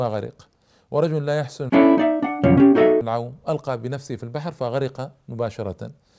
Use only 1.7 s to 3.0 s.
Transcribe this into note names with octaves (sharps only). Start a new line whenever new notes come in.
C#4 D4 E4 A4 C#5 D5
D#4 D5 E5
D4 F#5
C2 F#2 D3 F3 C#4 C#5
C#4 G4
D#4 F#4 A4 D#5 E5